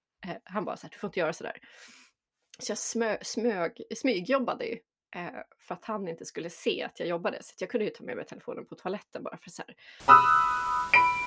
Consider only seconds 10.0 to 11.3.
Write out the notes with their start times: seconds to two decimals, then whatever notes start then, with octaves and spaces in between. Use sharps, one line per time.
10.08 B5 D#6 E6 F#6
10.94 B5 D7